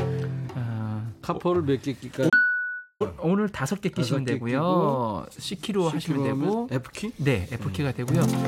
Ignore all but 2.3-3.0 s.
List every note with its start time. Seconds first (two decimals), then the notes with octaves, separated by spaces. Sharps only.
2.33 F#6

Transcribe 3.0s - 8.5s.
오, 오늘 다섯 개 끼시면 되고요. C키로 하시면 되고. F키? 네, F키가 되고요.